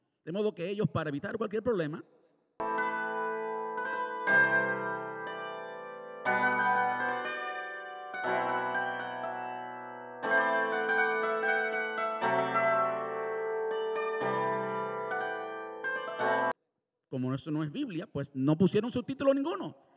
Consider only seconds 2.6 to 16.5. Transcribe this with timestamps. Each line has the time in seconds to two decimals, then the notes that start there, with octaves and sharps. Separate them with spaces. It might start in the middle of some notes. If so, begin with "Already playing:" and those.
Already playing: E3 A3 C4 E4 G4 A4
2.78 B4
3.77 B4
3.85 C5
3.93 B4
4.27 C3 E3 G3 C5
5.27 D5
6.25 B2 G3 B3 F#5
6.42 F#5
6.59 G5
6.75 F#5
7.00 C5
7.08 D5
7.24 D5
8.14 F#5
8.24 B2 F#3 C4 E4 E5
8.49 F#5
8.74 G5
8.99 F#5
9.23 E5
10.23 E3 A3 C4 D5
10.31 C5
10.37 D5
10.72 F#5
10.89 G5
10.98 F#5
11.23 E5
11.43 F#5 G5
11.72 F#5
11.98 E5
12.21 C3 F#3 A3 C4 D5
12.38 E5
12.54 E5
13.71 D5
13.95 D5
14.21 C3 E3 G3 D5
15.11 F#5
15.20 G5
15.84 C5
15.96 D5
16.07 E5
16.19 B2 A3 C4 F#5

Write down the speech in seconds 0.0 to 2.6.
De modo que ellos, para evitar cualquier problema,